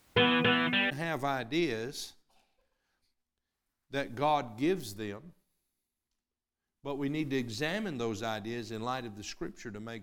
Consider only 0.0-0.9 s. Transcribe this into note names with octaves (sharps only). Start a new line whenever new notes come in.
E3 B3
E3 B3
G3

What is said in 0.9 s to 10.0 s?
have ideas that God gives them, but we need to examine those ideas in light of the Scripture to make